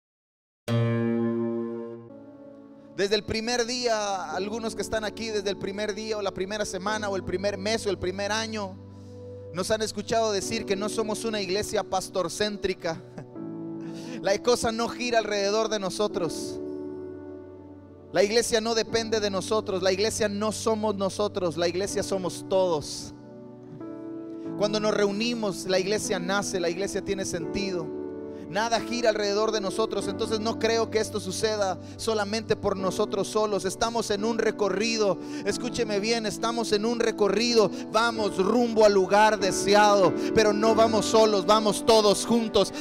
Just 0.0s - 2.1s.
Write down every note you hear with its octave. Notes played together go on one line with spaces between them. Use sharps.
A#2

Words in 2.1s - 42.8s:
Desde el primer día, algunos que están aquí, desde el primer día o la primera semana o el primer mes o el primer año, nos han escuchado decir que no somos una iglesia pastorcéntrica. La cosa no gira alrededor de nosotros. La iglesia no depende de nosotros. La iglesia no somos nosotros. La iglesia somos todos. Cuando nos reunimos, la iglesia nace, la iglesia tiene sentido. Nada gira alrededor de nosotros. Entonces no creo que esto suceda solamente por nosotros solos. Estamos en un recorrido. Escúcheme bien, estamos en un recorrido. Vamos rumbo al lugar deseado. Pero no vamos solos, vamos todos juntos.